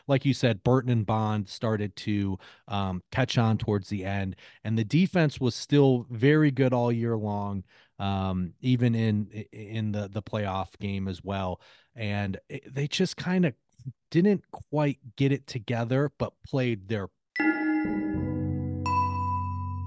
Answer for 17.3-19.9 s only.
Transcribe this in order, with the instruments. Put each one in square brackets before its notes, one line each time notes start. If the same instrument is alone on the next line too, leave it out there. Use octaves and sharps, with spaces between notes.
[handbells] D#4 B6
[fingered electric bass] G3
F#2 C#3 B3
[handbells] B5